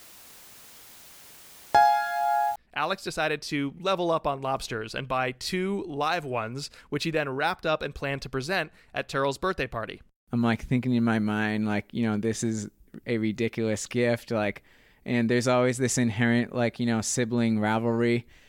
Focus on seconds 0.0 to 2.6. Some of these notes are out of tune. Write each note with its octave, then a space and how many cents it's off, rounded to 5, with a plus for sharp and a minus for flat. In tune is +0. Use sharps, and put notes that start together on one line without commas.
F5 +0 G#5 +0